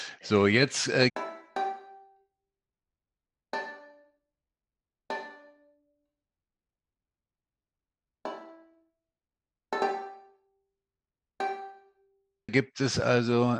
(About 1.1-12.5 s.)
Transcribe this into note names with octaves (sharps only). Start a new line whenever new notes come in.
E4
G4
D4
D4
E4
A4
G4
G4